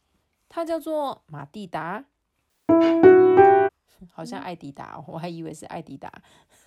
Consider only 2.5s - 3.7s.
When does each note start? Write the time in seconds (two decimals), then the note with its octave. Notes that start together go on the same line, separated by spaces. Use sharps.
2.69 E4
3.03 F#4
3.37 G4